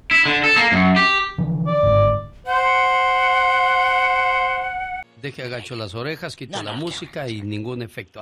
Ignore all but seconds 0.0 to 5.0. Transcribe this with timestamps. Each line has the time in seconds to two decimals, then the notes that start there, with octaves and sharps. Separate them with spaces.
0.11 E4
0.26 D3
0.44 A4
0.56 A#3
0.72 F#2
0.96 G4
1.38 D3 E3 F3
1.67 D5
1.83 G1 G#2
2.47 C5 F#5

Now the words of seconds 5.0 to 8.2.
Deje agacho las orejas, quito No, la no, música y ningún efecto.